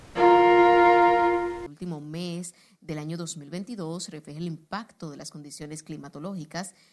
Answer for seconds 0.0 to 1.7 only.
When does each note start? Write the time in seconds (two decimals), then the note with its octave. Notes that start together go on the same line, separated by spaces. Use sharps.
0.15 F4 A#4